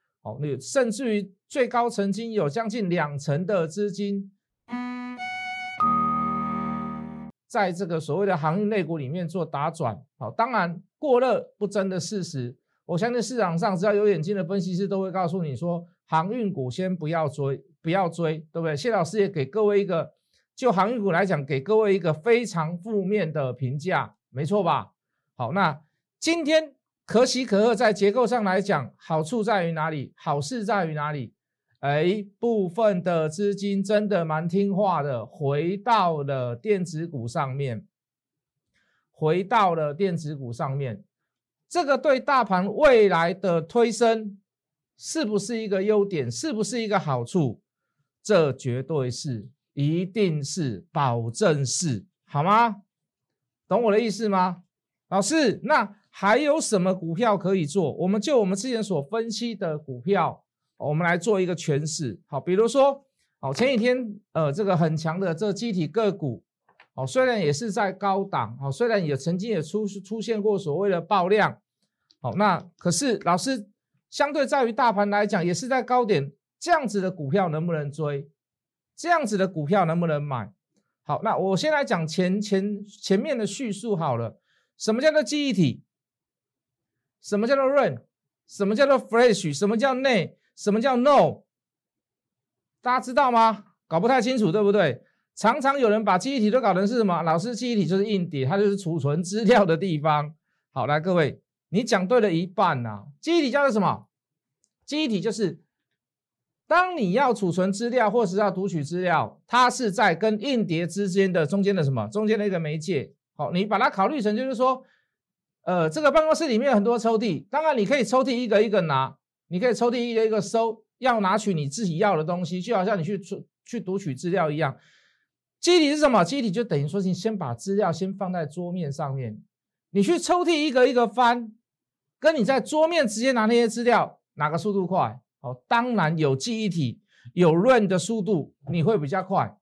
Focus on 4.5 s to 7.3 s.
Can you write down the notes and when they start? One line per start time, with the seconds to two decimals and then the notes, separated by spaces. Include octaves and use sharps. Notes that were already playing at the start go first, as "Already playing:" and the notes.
4.69 B3
5.19 F#5
5.80 D#2 G3 D#6